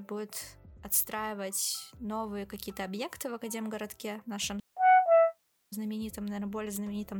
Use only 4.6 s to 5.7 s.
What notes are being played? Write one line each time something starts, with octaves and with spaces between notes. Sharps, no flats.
F#5
E5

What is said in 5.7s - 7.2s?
знаменитом, наверное, более знаменитом